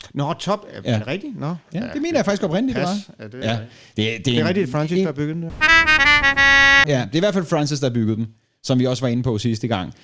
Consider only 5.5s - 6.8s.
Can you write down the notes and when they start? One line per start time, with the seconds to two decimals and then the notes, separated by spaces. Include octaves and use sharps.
5.61 D#4
5.68 E4
5.87 D#4
5.99 C#4
6.05 D4
6.23 C#4
6.37 C#4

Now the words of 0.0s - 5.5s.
Nå, top. Er Ja. ja. det rigtigt? Nå. Ja, det mener jeg faktisk oprindeligt, det var. Ja, det Ja, er- det, det, Det er rigtigt, Francis, der har bygget der.